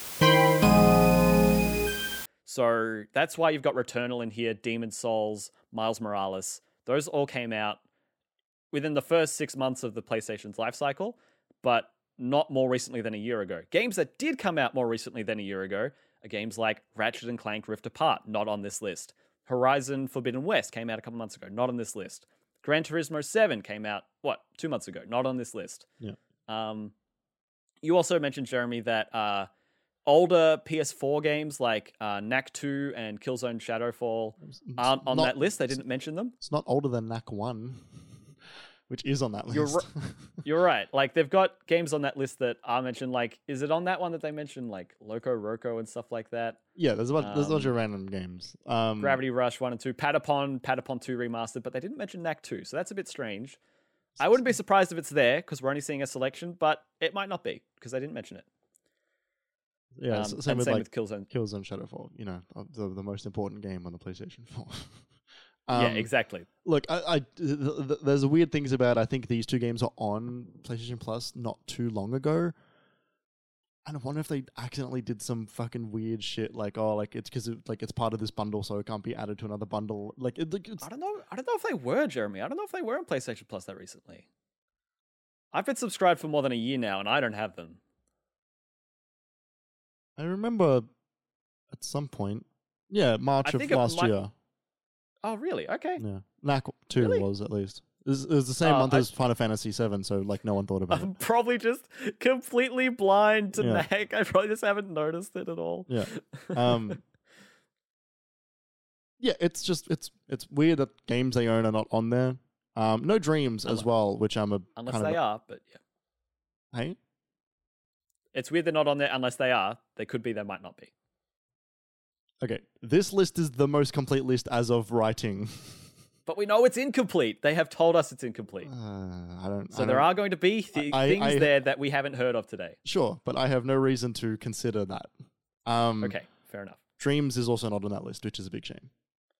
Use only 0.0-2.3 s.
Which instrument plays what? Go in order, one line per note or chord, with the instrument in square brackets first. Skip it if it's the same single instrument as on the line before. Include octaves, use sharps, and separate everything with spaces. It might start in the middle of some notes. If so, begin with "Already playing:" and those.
[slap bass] D#3 [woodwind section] E4 A#4 C5 [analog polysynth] G5 B5 C6
[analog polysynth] A#1 G#3 D#7 [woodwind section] F3 B3
[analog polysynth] G6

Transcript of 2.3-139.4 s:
So that's why you've got Returnal in here, Demon Souls, Miles Morales. Those all came out within the first six months of the PlayStation's life cycle, but not more recently than a year ago. Games that did come out more recently than a year ago are games like Ratchet and Clank Rift Apart, not on this list. Horizon Forbidden West came out a couple months ago, not on this list. Gran Turismo 7 came out, what, two months ago, not on this list. Yeah. Um, you also mentioned, Jeremy, that uh, older PS4 games like uh, Knack 2 and Killzone Shadowfall aren't on not- that list. They didn't mention them. It's not older than Knack One, which is on that list. You're You're right. Like they've got games on that list that are mentioned. Like, is it on that one that they mentioned, like Loco Roco and stuff like that? yeah, there's a bunch, there's a bunch Um, of random games. Um, Gravity Rush one and two, Patapon, Patapon two remastered, but they didn't mention Knack two, so that's a bit strange. I wouldn't be surprised if it's there because we're only seeing a selection, but it might not be because they didn't mention it. yeah, Um, same with same like with Killzone. Killzone Shadowfall. You know, the the most important game on the PlayStation 4. yeah, Um, exactly. Look, I, I th- th- there's weird things about. I think these two games are on PlayStation Plus not too long ago, and I wonder if they accidentally did some fucking weird shit, like oh, like it's because it, like it's part of this bundle, so it can't be added to another bundle. Like, it, like, it's, I don't know. I don't know if they were, Jeremy. I don't know if they were on PlayStation Plus that recently. I've been subscribed for more than a year now, and I don't have them. I remember at some point, yeah, March of last might- year. Oh, really? Okay. Yeah, Knack two Really? was at least. It was, it was the same Oh, month I- as Final Fantasy VII, so like no one thought about it. I'm probably just completely blind to Yeah. Knack. I probably just haven't noticed it at all. Yeah. Um, yeah, it's just it's it's weird that games they own are not on there. Um, no dreams as Unless- well, which I'm a unless kind they of are, but yeah. hey. It's weird they're not on there unless they are. They could be, they might not be. Okay, this list is the most complete list as of writing. But we know it's incomplete. They have told us it's incomplete. Uh, I don't. So I there don't- are going to be th- I- things I- there that we haven't heard of today. sure, but I have no reason to consider that. Um, Okay, fair enough. Dreams is also not on that list, which is a big shame.